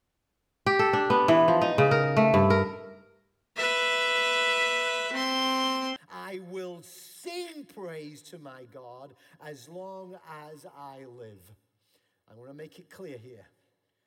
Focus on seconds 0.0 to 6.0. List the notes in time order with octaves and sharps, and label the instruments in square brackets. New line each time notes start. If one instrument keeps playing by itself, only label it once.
[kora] G4
A4
D4
B3
E3
F3
D#4
C#3
A#4
A3
G2
A#4
[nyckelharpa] B4 E5
C4 C6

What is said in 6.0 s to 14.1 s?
I will sing praise to my God as long as I live. I want to make it clear here.